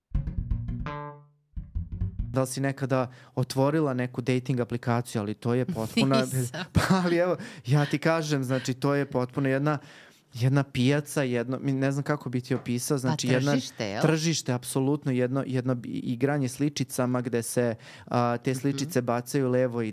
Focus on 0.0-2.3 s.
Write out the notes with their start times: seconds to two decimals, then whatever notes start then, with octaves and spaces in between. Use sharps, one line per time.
0.15 C#3
0.27 C#3
0.38 B2
0.51 A#2
0.68 B2
0.80 C#3
0.86 D3
1.57 D3
1.75 E2
1.92 F#2
2.01 G2
2.19 A#2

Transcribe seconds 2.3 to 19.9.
da li si nekada otvorila neku dating aplikaciju, ali to je potpuno... Pa ali evo, ja ti kažem, znači to je potpuno jedna jedna pijaca, jedno, ne znam kako bi ti opisao, znači pa, tržište, jedna, tržište, apsolutno jedno, jedno igranje sličicama gde se a, te mhm. sličice mm -hmm. bacaju levo i